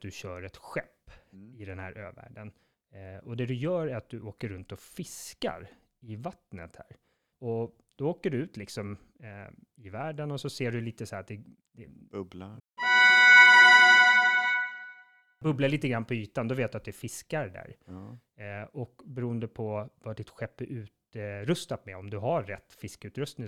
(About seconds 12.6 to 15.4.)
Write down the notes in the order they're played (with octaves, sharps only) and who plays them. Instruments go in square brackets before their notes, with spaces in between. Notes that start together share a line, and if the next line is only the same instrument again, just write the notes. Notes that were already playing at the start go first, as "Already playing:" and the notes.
[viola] F#5 B5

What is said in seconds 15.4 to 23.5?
bubblar lite grann på ytan. Då vet du att det är fiskar där. Ja. Eh, och beroende på vad ditt skepp är utrustat med, om du har rätt fiskeutrustning